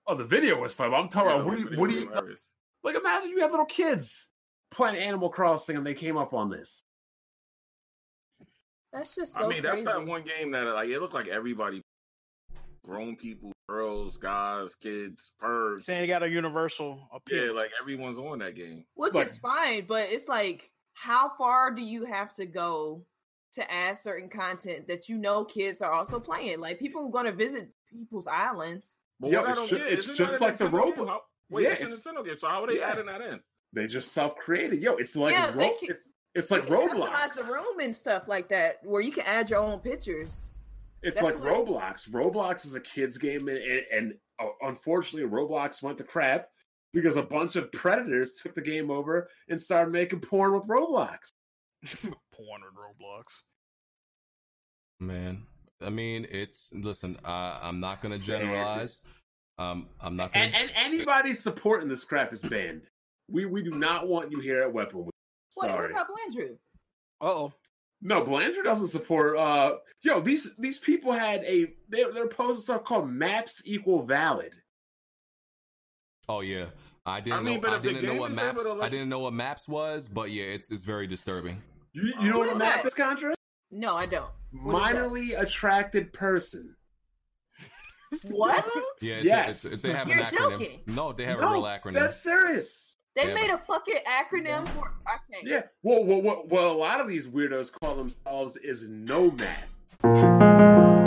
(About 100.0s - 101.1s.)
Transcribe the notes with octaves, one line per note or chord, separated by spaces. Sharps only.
A#2
F3
G#3
G#3
F3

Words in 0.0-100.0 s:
Oh, the video was funny. But I'm talking Yeah, about what do you? What do you? Like, imagine you have little kids playing Animal Crossing and they came up on this. That's just so I mean, that's that one game that like it looked like everybody grown people, girls, guys, kids, pervs. Saying you got a universal appeal. Yeah, like everyone's on that game. which Like- is fine, but it's like, how far do you have to go to add certain content that you know kids are also playing? Like people are going to visit people's islands. But Yo, what I it's don't ju- get, it's isn't just like the Nintendo game? Roblox- Wait, Yeah, it's a Nintendo game, so how are they Yeah. adding that in? They just self-created. Yo, it's like Yeah, Ro- can- it's, it's like Roblox. customize the room and stuff like that, where you can add your own pictures. It's That's like what- Roblox. Roblox is a kids game, and, and, and uh, unfortunately, Roblox went to crap because a bunch of predators took the game over and started making porn with Roblox. Porn with Roblox. Man, I mean, it's listen. Uh, I'm not gonna generalize. Um, I'm not gonna. And, and anybody supporting this crap is banned. We we do not want you here at Weapon Week. Wait, what about Blandrew? Uh oh. No, Blanchard doesn't support. Uh, yo, these these people had a they're they're posting stuff called maps equal valid. oh yeah, I didn't mean, know. but I didn't know game what is able maps. to let I didn't know what maps was, but yeah, it's it's very disturbing. You, you know What what, is a map that? is, Contra? No, I don't. What is that? Minorly attracted person. What? Yeah, it's, Yes. it's, it's, they have You're an acronym. joking. No, they have No, a real acronym. That's serious. They Yeah, made a fucking acronym for. I can't. Yeah. Well, well, well, well, a lot of these weirdos call themselves is nomad,